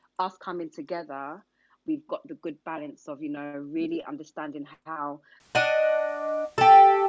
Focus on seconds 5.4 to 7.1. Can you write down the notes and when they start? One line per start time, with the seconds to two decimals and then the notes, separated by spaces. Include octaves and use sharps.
5.55 D4 D#5 F#5
6.58 G4 A4